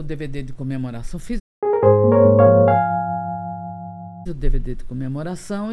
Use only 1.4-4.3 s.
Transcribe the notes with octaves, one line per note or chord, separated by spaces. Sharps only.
G#4
A#4
G#2 G#4 C5
A#3
A#4 C#5
G#2
C#5 F5
F3
F5 G#5